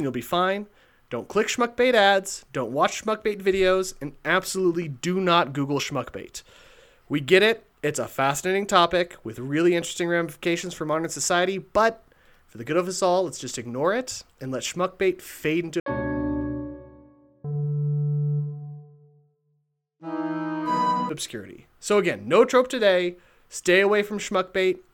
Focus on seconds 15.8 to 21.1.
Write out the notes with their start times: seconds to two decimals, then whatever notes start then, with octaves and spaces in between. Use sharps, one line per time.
15.86 C#2 B2 D4 C#5
17.44 D3
20.02 E3 D#4
20.66 D#3 F#3 B3 B5